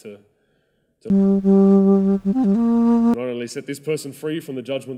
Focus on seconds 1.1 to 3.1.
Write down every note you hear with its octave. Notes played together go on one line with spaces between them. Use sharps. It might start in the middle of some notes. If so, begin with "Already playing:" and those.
Already playing: G3
G3
G3
C4
G3
A#3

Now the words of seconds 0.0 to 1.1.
to, to